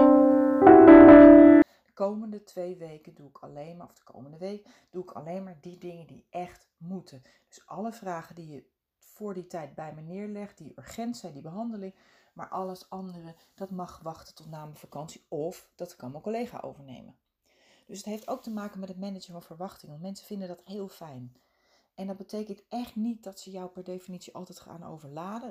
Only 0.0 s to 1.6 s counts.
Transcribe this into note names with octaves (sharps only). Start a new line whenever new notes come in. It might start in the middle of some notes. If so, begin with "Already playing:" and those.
Already playing: C4 D4
G4
E4 F#4
D4 E4
D4 E4